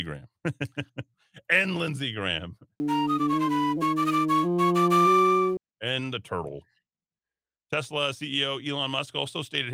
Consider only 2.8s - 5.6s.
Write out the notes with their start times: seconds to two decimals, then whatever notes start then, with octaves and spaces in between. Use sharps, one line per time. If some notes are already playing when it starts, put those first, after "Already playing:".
Already playing: D3
2.89 A#5
3.08 D#6
3.19 D3 D6
3.29 D#3 C#6
3.40 C6
3.47 D3 B5
3.77 E3
3.81 D#3 C#6
3.97 D6
4.06 D#6
4.13 D6
4.29 C#6
4.44 F3
4.59 C#6
4.75 D6
4.91 D6
5.06 F#3